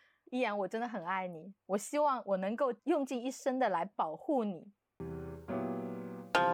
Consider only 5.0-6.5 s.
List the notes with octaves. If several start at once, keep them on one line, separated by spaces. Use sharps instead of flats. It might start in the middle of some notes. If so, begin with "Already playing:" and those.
Already playing: E2 C3 E3 G3
A#2 F#3 B3 E4 G4
C3 E3 F3 G3